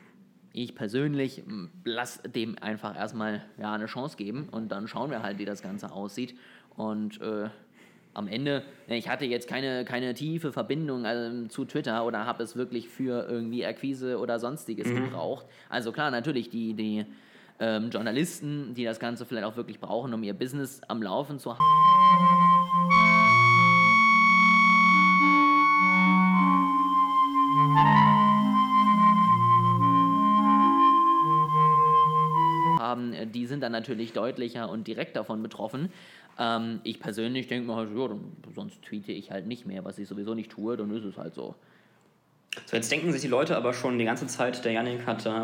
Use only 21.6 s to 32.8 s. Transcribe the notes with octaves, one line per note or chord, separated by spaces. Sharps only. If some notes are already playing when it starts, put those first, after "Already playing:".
Already playing: D#3 C6
F#3
F3
F3
F3
A3 C#6
A#2
F3
A3
F#3
A3
F#3
D4
D4
D4
F#3
D4
C#4 C6
C#4
C#4
C#4
D3
G#3 A5
A#5
B5
G#3 C6
C4
G#3
F3
A#2
F3
C#4 C6
G#3
C#4
E4
E4
D#3
D#3 C6
D#3
D#3
E4 B5
E3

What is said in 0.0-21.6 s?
ich persönlich lass dem einfach erstmal ja, eine Chance geben und dann schauen wir halt, wie das Ganze aussieht. Und äh, am Ende, ne, ich hatte jetzt keine, keine tiefe Verbindung also, zu Twitter oder habe es wirklich für irgendwie Akquise oder sonstiges mhm. gebraucht. Also klar, natürlich, die, die ähm, Journalisten, die das Ganze vielleicht auch wirklich brauchen, um ihr Business am Laufen zu